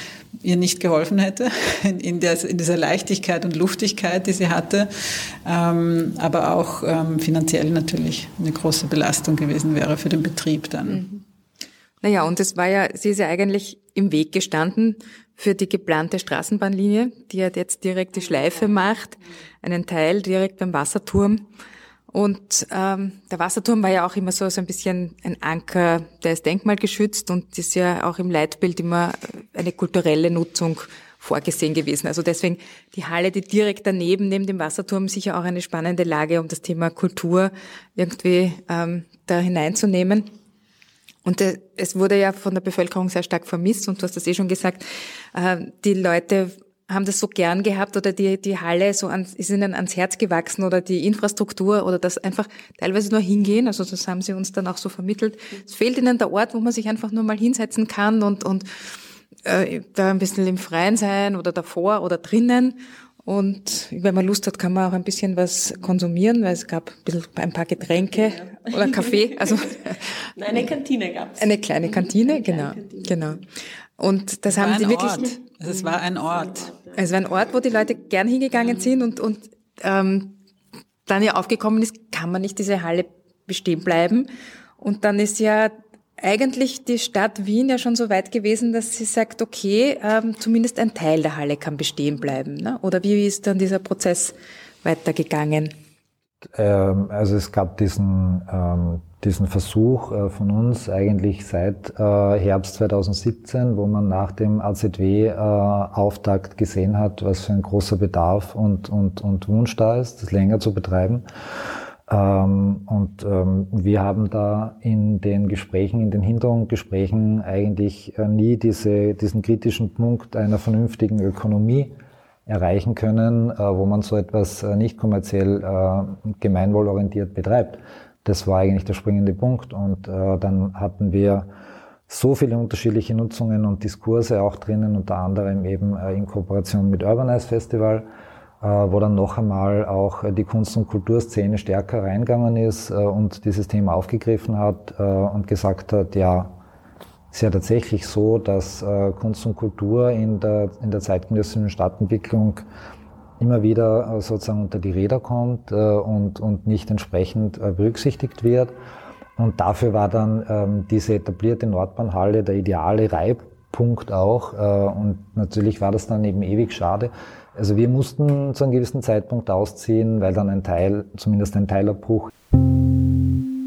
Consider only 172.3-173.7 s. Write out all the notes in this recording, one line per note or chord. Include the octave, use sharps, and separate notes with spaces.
F2 C3 C4